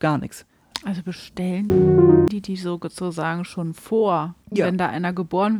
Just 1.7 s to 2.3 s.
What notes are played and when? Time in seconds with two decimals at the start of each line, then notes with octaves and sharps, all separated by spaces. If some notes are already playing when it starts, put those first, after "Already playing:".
Already playing: F#2 D#3 F#3 F#4
1.87 F#4
1.98 F4
2.09 D#4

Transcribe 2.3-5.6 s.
die die sozusagen schon vor. Ja. Wenn da einer geboren